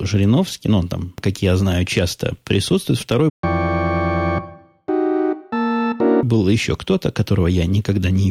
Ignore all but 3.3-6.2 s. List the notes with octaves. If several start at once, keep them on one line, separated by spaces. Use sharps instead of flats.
F2 E3 D5 G5 C#6
D#4 F#4 G4
A#3 A5 E6
A#3 C#4 D4 E4 F#4 A#4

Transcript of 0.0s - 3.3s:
Жириновский, ну, он там, как я знаю, часто присутствует. Второй